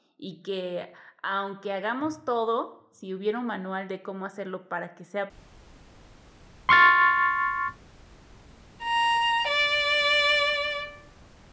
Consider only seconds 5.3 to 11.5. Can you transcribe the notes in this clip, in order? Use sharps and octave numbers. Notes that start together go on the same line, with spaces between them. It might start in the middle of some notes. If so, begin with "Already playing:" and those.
C6 C#6 F6 A6
A#5
D5